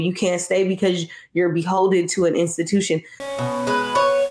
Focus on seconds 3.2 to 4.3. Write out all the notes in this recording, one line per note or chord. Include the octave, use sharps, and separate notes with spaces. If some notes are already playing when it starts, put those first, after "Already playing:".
Already playing: C#4
B2
G#3 B4
B3 C#5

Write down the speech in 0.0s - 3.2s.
You can't stay because you're beholden to an institution.